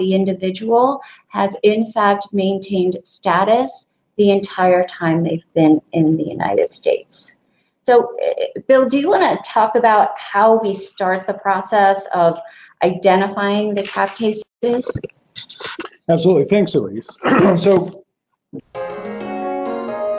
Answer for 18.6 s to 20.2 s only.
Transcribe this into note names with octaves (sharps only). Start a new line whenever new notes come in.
F3 G#4
F#3
G#3
A#3
C#4 F#4
C#4
A#3 F4
D#4 G#4